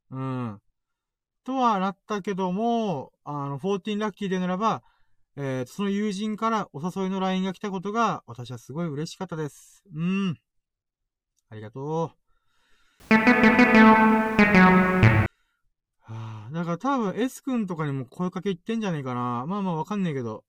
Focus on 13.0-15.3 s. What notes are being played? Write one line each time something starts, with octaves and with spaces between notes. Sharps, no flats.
A3
B3
A3
B3
A3
G#3
F#3
A2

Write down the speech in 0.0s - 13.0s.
うん。とはなったけども、あの、14ラッキーでならば、えー、その友人からお誘いの LINE が来たことが、私はすごい嬉しかったです。うん。ありがとう。